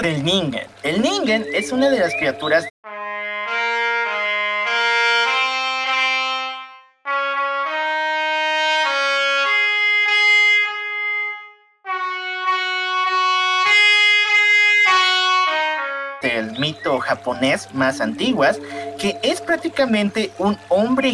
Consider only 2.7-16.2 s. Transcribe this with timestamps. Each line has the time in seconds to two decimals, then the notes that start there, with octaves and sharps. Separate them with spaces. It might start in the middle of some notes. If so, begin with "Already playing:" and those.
2.85 G#3
3.46 A#3
4.05 G#3
4.65 A#3
5.26 C4
5.86 C4
7.05 C#4
7.35 C#4
7.65 D#4
8.85 C#4
9.45 G#4
10.06 G#4
10.66 G#4
11.86 F#4
12.46 F#4
13.06 F#4
13.66 G#4
14.26 G#4
14.86 F#4
15.47 D#4
15.77 C#4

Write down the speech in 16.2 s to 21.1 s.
del mito japonés más antiguas, que es prácticamente un hombre